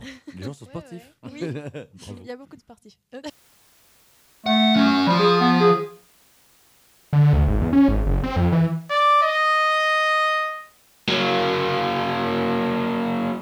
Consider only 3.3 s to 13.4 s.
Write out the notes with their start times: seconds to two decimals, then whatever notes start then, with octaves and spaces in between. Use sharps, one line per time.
4.46 A3 F#5
4.76 C#4 F#4
5.07 F3 G3 F4
5.19 G#4
5.40 B3
5.60 G#4
7.13 D3
7.33 D2
7.48 G#1
7.61 E2
7.73 C#4
7.88 G#1
8.06 F#1
8.24 C4
8.36 F2
8.52 E3
8.90 D5
9.23 D#5
11.08 F#3 A#3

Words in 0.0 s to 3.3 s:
ça. Les gens sont Ouais, sportifs. Oui, il y a beaucoup de sportifs.